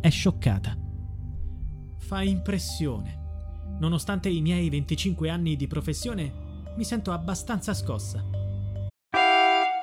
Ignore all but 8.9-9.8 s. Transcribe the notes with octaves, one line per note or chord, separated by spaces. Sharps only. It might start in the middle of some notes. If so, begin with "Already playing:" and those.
E4 G4 F5 F#5